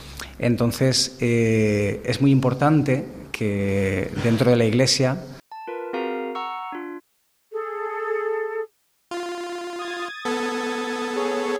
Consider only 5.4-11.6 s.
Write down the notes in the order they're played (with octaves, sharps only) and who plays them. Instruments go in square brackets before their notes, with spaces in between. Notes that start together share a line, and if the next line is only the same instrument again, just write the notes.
[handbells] A5
F4 A#4 B4
C4 F#4 G#4 A#4 F5 A#5
F#5 A#5 C#6 E6 C#7
D4 F4
[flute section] G#4 A4
[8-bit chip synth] F4
[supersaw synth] D#6 G#6 A6
[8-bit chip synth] B3 A4
[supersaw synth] G#4 C#5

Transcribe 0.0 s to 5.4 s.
Entonces, eh, es muy importante que dentro de la Iglesia